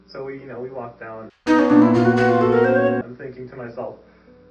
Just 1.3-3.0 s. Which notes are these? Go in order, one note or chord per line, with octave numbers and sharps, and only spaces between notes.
B3 D#4
C#4
A#2 D4
E4
A#2 F4
F#4
B3 F#4
F4
F#4 A4
A#4
C#4 C5
C#5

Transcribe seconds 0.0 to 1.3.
So we, you know, we walked down.